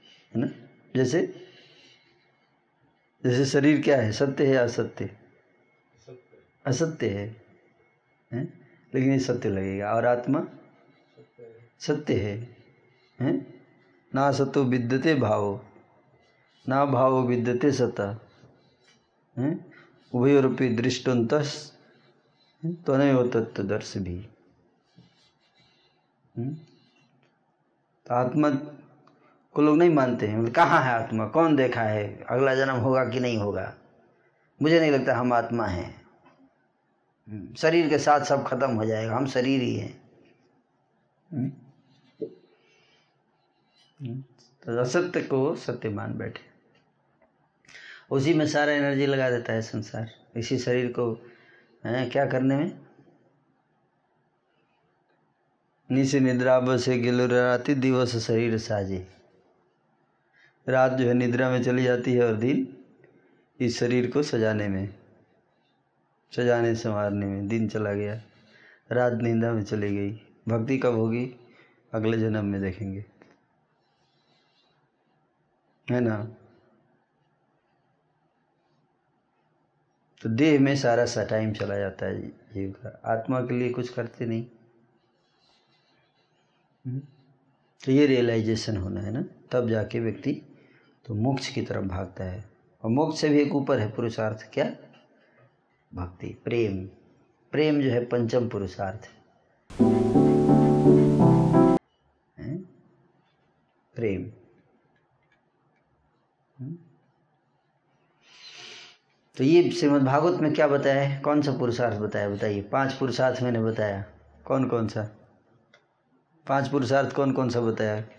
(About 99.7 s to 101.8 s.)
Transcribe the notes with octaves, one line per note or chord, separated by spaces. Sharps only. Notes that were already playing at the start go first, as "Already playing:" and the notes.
A2 G3 B3 F#4
D3 A3 C4 F#4
D3 A3 C4 F#4
F#2 D3 A3
C2 C3 E3
F#3 C4 E4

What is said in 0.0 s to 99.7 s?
ना? जैसे जैसे शरीर क्या है? सत्य है असत्य? असत्य है, है? लेकिन ये सत्य लगेगा। और आत्मा? सत्य है। हैं? ना सतो विद्यते भावो ना भावो विद्यते सता हैं? उभयोरपि दृष्टंत त्वनयो तत्वदर्श भी? तो आत्मा को लोग नहीं मानते हैं। मतलब कहाँ है आत्मा? कौन देखा है? अगला जन्म होगा कि नहीं होगा? मुझे नहीं लगता हम आत्मा हैं। हम्म, शरीर के साथ सब खत्म हो जाएगा। हम शरीर ही हैं। हम्म? तो असत्य को सत्य मान बैठे। उसी में सारा एनर्जी लगा देता है संसार। इसी शरीर को है, क्या करने में? नीचे निद्रा बसे गिलो राति दिवस शरीर साजे रात जो है निद्रा में चली जाती है और दिन इस शरीर को सजाने में सजाने संवारने में दिन चला गया। रात निंदा में चली गई। भक्ति कब होगी? अगले जन्म में देखेंगे। है ना? तो देह में सारा सा टाइम चला जाता है जीव का। आत्मा के लिए कुछ करते नहीं। हम्म? तो ये रियलाइजेशन होना है ना? तब जाके व्यक्ति तो मोक्ष की तरफ़ भागता है। और मोक्ष से भी एक ऊपर है पुरुषार्थ। क्या? भक्ति, प्रेम। प्रेम जो है पंचम पुरुषार्थ।